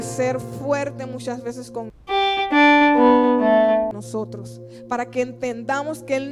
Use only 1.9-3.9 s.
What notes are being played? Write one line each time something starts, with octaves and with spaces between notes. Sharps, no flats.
G4
D4
B3
A3